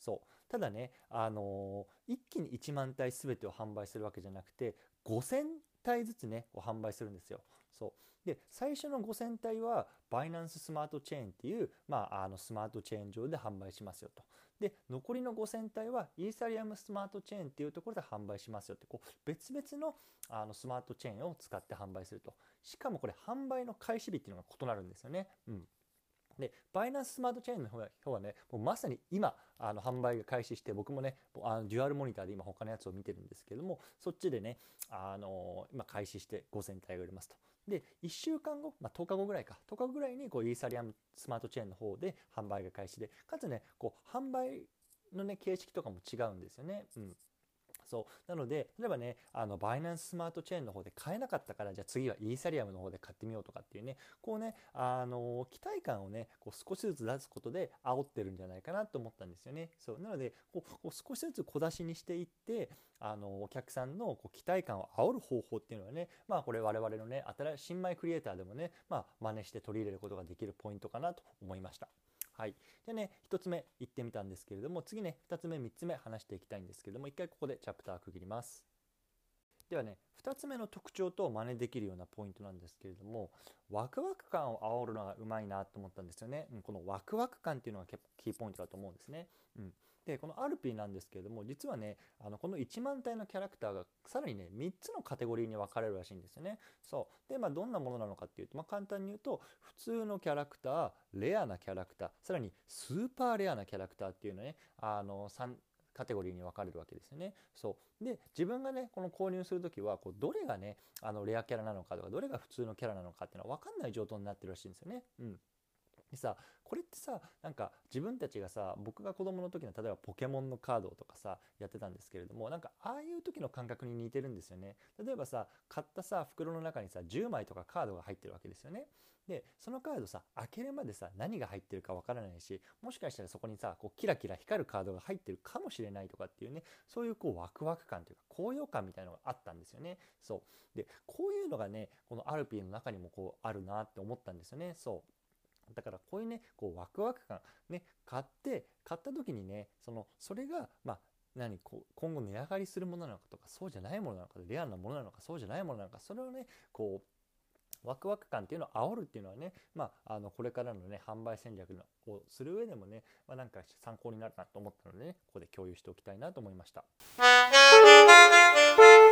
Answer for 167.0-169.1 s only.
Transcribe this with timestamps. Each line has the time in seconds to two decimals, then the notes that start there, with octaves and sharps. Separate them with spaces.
167.21 B3
167.53 C#4
167.72 A4
167.84 D4 G#4
168.08 F4
168.31 F4
168.54 D4
168.78 F4 A4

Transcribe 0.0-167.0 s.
そう。ただね、あの一気に1万体全てを販売するわけじゃなくて、5000体ずつねこう販売するんですよ。そうで最初の5000体はバイナンススマートチェーンっていう、まあ、あのスマートチェーン上で販売しますよと。で残りの5000体はイーサリアムスマートチェーンっていうところで販売しますよってこう別々の あのスマートチェーンを使って販売すると。しかもこれ販売の開始日っていうのが異なるんですよね。うんで、バイナンススマートチェーンの方はね、もうまさに今、あの販売が開始して、僕もね、あのデュアルモニターで今他のやつを見てるんですけども、そっちでね、あの今開始して5000体が売れますと。で、1週間後、まあ、10日後ぐらいか、10日後ぐらいにこうイーサリアムスマートチェーンの方で販売が開始で、かつね、こう販売 のね、形式とかも違うんですよね。うん。そう。なので例えばねあのバイナンススマートチェーンの方で買えなかったからじゃあ次はイーサリアムの方で買ってみようとかっていうねこうねあの期待感をねこう少しずつ出すことで煽ってるんじゃないかなと思ったんですよね。そう。なのでこう少しずつ小出しにしていってあのお客さんのこう期待感を煽る方法っていうのはねまあこれ我々のね新しい新米クリエイターでもねまあ真似して取り入れることができるポイントかなと思いました。はい、でね1つ目言ってみたんですけれども次ね2つ目3つ目話していきたいんですけれども一回ここでチャプター区切ります。ではね2つ目の特徴と真似できるようなポイントなんですけれども ワクワク感を煽るのがうまいなと思ったんですよね、うん、このワクワク感っていうのが結構キーポイントだと思うんですね、うん、でこのアルピーなんですけれども実はねあのこの1万体のキャラクターがさらにね3つのカテゴリーに分かれるらしいんですよね。そう。でまあどんなものなのかっていうと、まあ、簡単に言うと普通のキャラクターレアなキャラクターさらにスーパーレアなキャラクターっていうのねあの3 カテゴリーに分かれるわけですよね。そうで自分がねこの購入する時はこうどれがねあのレアキャラなのかとかどれが普通のキャラなのかっていうのは分かんない状態になってるらしいんですよね。うんでさこれってさなんか自分たちがさ僕が子供の時の例えばポケモンのカードとかさやってたんですけれどもなんかああいう時の感覚に似てるんですよね。例えばさ買ったさ袋の中にさ10枚とかカードが入ってるわけですよね。でそのカードさ開けるまでさ何が入ってるかわからないしもしかしたらそこにさこうキラキラ光るカードが入ってるかもしれないとかっていうねそういうこうワクワク感というか高揚感みたいなのがあったんですよね。そう。でこういうのがねこのアルピーの中にもこうあるなって思ったんですよね。そう。だからこういうねこうワクワク感ね買って買った時にねそのそれがまあ何こう今後値上がりするものなのかとかそうじゃないものなのかレアなものなのかそうじゃないものなのかそれをねこうワクワク感っていうのを煽るっていうのはね、まあ、あのこれからのね販売戦略をする上でもね、まあ、なんか参考になるなと思ったのでねここで共有しておきたいなと思いました。